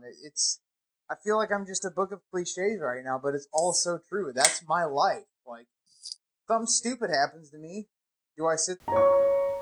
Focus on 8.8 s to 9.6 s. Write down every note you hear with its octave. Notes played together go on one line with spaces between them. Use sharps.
C#5 A#5 C#6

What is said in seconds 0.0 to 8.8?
It, it's I feel like I'm just a book of cliches right now, but it's all so true. That's my life. Like something stupid happens to me. Do I sit